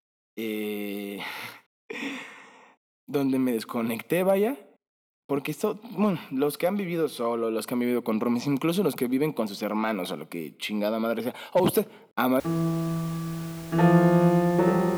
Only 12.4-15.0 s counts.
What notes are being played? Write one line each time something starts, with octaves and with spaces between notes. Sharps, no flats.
E3
E3
F3
F#3
G3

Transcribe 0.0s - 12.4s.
Eh, donde me desconecté, vaya. Porque esto, bueno, los que han vivido solo, los que han vivido con roomies, incluso los que viven con sus hermanos, o lo que chingada madre sea, o usted, ama